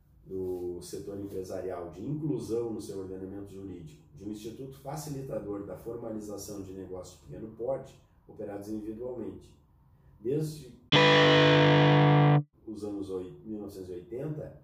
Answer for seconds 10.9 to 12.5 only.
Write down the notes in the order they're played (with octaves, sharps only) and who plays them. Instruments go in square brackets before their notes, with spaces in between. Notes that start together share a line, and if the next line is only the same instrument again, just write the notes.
[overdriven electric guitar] D3 B4